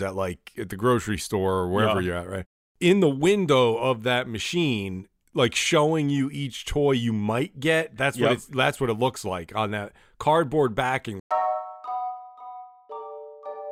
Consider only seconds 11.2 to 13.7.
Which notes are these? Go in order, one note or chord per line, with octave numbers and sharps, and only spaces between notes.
D#5 F#5 A#5 C#6 E6
F#5 B5 D#6
F#5 B5 D#6
A4 D5 G5 A#5 D6
A4 D5 G5 A#5 D6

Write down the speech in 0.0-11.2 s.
at like at the grocery store or wherever Yeah. you're at, right? In the window of that machine, like showing you each toy you might get. That's what Yep. it's, that's what it looks like on that cardboard backing